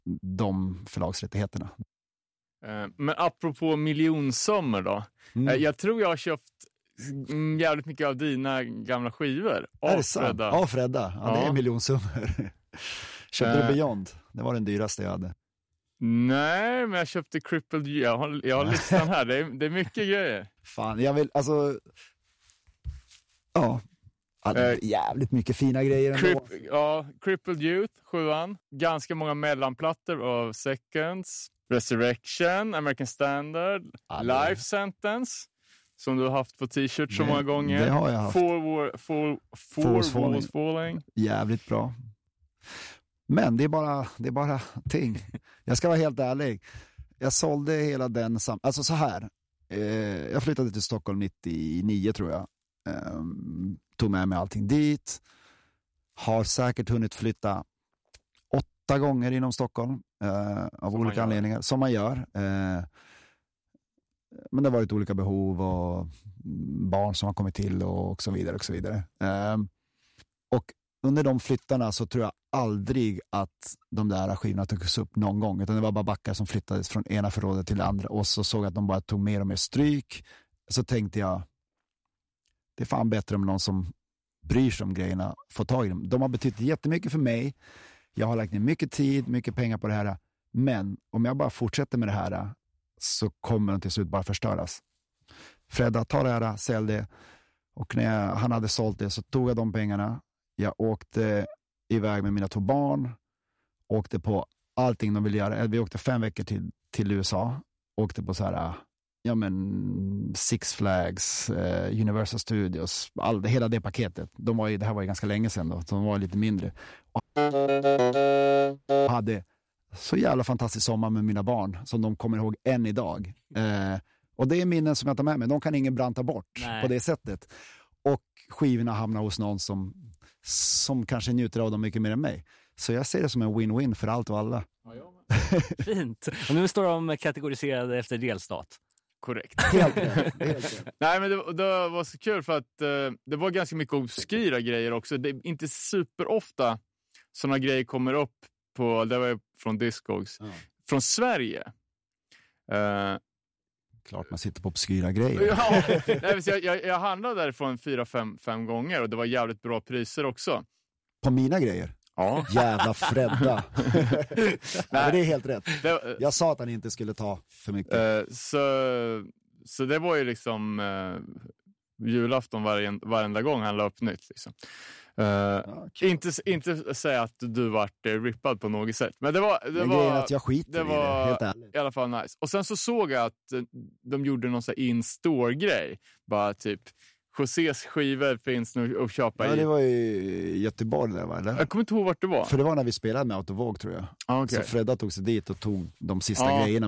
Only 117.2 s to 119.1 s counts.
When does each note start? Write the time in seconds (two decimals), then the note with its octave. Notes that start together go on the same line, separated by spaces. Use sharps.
117.37 D3
117.53 C#3
117.68 C#3
117.84 C#3
117.98 B2
118.14 C#3
118.90 C#3